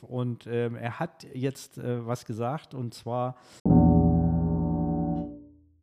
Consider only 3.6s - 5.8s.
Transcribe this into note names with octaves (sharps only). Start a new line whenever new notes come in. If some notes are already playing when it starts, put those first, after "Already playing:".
A#1 E2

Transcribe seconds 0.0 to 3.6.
Und ähm, er hat jetzt äh, was gesagt, und zwar